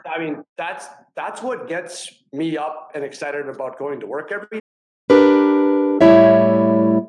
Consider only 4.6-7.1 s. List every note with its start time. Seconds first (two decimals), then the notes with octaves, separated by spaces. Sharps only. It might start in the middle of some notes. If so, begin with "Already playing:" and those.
5.10 D4 G4 A#4 B4
6.01 A2 G3 A3 E4 C#5 E5